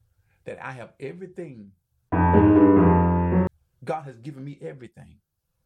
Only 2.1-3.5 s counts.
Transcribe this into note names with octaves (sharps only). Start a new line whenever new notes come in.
F2 F3
G#2 G#3
G2 G3
F2 F3
F#3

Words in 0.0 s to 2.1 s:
that I have everything